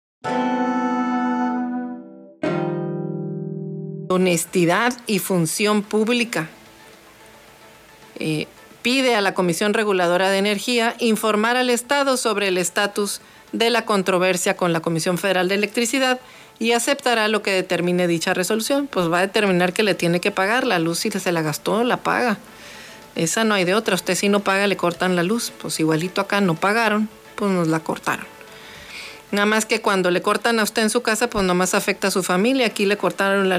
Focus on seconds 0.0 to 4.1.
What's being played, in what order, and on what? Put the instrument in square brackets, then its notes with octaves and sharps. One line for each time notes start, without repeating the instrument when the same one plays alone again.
[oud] E3 G3 C4 [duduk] B3 [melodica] A4 F#5
[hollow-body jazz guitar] D#3 F3 G3 D#4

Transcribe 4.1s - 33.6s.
Honestidad y Función Pública eh, pide a la Comisión Reguladora de Energía informar al Estado sobre el estatus de la controversia con la Comisión Federal de Electricidad y aceptará lo que determine dicha resolución. Pues va a determinar que le tiene que pagar la luz si se la gastó, la paga. Esa no hay de otra. Usted si no paga le cortan la luz. Pues igualito acá no pagaron, pues nos la cortaron. Nada más que cuando le cortan a usted en su casa, pues nomás afecta a su familia. Aquí le cortaron la